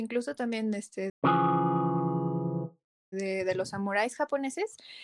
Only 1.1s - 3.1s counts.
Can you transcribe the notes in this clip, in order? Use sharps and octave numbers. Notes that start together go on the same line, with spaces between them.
C#3 E3 F3 G#4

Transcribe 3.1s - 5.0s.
de, de los samuráis japoneses,